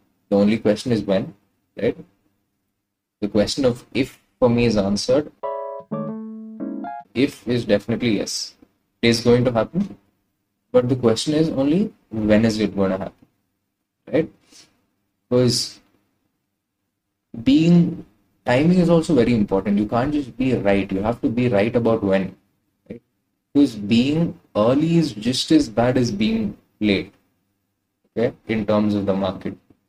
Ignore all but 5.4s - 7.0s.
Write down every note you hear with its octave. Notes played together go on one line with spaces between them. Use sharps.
G#4 C#5 D5 E5 B5
D#3 G#3 A3 D#4 C#5 D6
A3
G#3 A#3 C#4 D#4 E4
F5 G#5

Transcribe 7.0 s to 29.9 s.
If is definitely yes. It is going to happen. But the question is only when is it going to happen, right? Because being timing is also very important. You can't just be right. You have to be right about when. Right? Because being early is just as bad as being late. Okay, in terms of the market.